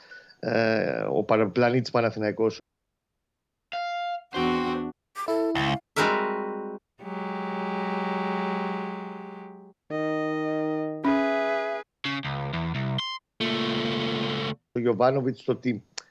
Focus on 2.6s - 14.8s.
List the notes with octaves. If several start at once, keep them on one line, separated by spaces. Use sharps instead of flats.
F5
E2 D4 F#4 C5 G5
D6
E4 A4
C#2 F5
G3 G#3 C4 F#4 A#4 E5
F#3 G#3 G4
D#3 D#5
C#4 G#4 B4 E5
C#3
C#2
E2
C2
C6
C#2 A#2 A3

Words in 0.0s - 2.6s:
ε, ο πλανήτης Παναθηναϊκός.